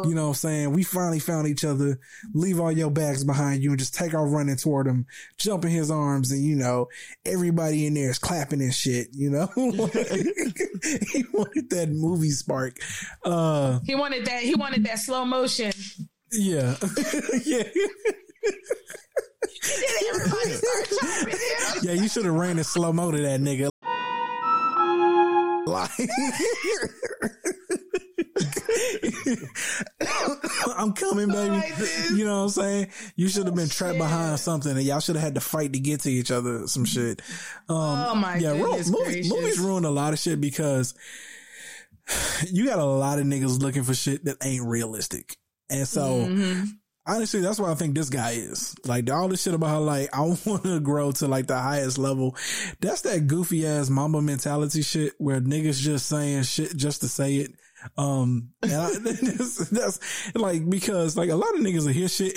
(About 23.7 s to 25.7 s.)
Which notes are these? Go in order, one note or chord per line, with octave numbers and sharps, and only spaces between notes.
B4 A#5
E6
F4 G#5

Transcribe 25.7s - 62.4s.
Like, I'm coming, baby. You know what I'm saying? You should have been trapped behind something, and y'all should have had to fight to get to each other. Some shit. Um, Oh my yeah, goodness movies, movies ruin a lot of shit because you got a lot of niggas looking for shit that ain't realistic, and so. Mm-hmm. Honestly, that's what I think this guy is. Like all this shit about how like I want to grow to like the highest level. That's that goofy ass mamba mentality shit where niggas just saying shit just to say it. Um, and I, that's, that's like because like a lot of niggas will hear shit